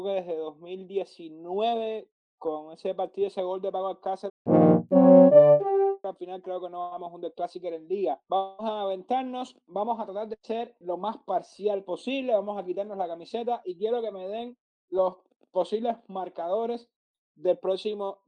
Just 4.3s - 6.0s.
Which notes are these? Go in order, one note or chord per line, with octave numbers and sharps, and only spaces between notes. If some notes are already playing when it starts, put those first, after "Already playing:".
G2 A#2 D#3 F3
F#3 C4 C#5
D3 D5
G4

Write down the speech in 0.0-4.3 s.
que desde 2019, con ese partido, ese gol de Pago Alcácer,